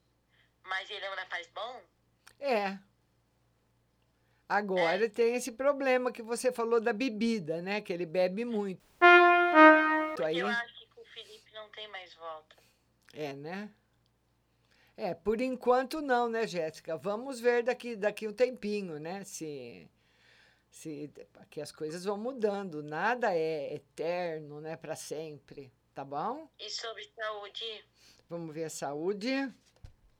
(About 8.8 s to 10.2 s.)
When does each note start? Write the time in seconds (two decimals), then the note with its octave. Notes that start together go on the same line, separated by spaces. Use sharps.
9.02 F4
9.54 D#4